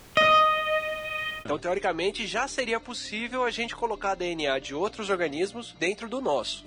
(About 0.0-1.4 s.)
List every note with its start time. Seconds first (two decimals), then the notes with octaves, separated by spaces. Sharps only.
0.17 D#5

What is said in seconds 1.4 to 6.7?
Então, teoricamente, já seria possível a gente colocar DNA de outros organismos dentro do nosso.